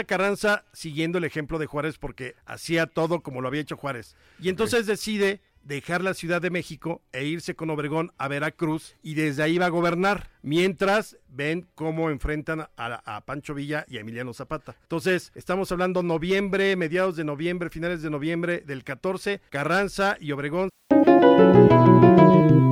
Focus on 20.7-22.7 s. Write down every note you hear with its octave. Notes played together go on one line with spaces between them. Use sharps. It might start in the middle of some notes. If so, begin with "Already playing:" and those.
C#4 D#4
C#4 F4
C#4 B4
F#3 A4
B2 G#4
B2 E4
F#3 E4
F#3 F4
D#3 E4
D#3
C3